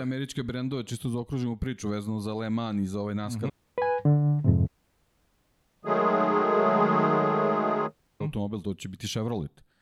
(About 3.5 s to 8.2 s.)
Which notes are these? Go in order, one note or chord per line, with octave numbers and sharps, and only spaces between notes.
B4 G#5
D3
F2 G#2 C3
D#3 F#3 G#3 A3 G#4